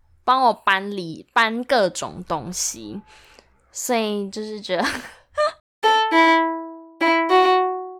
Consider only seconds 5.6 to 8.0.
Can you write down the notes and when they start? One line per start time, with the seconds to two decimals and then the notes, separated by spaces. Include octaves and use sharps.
5.84 A4
6.13 E4
7.01 E4
7.30 F#4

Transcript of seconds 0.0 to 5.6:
帮我搬离搬各种东西，所以就是觉得